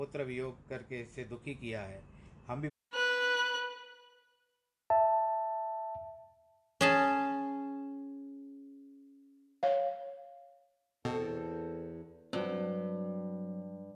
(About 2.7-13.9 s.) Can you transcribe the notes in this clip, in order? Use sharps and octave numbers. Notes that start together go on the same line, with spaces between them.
B4 F#6
E5 A5
C#4 G#4 A5
C#5 F5
E2 B2 C4 A4
G2 F#3 C4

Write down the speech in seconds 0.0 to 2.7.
पुत्र वियोग करके से दुखी किया है, हम भी